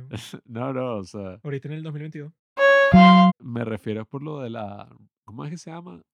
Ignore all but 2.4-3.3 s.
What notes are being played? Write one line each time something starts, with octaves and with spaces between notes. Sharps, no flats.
C#5
F#3 F5 C6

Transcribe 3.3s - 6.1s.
me refiero por lo de la. ¿Cómo es que se llama?